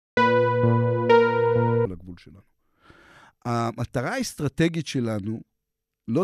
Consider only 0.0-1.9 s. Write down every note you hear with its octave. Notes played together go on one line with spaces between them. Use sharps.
A#2 B4
A#2
A#2 A#4
A#2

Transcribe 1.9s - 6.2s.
על הגבול שלנו. המטרה האסטרטגית שלנו לא